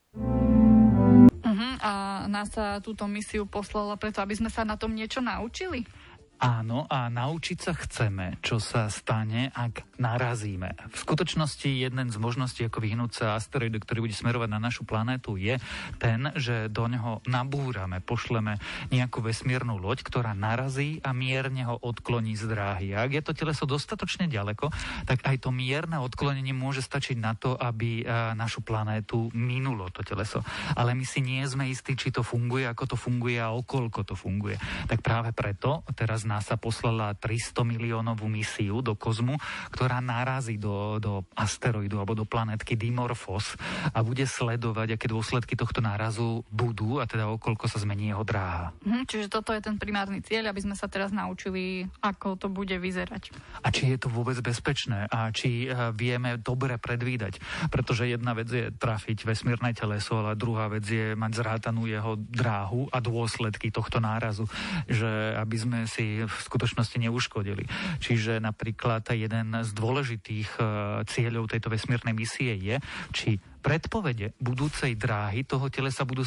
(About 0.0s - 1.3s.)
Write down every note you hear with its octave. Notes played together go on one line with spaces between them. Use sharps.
C2 B2 A3 C4
A2 G3 B3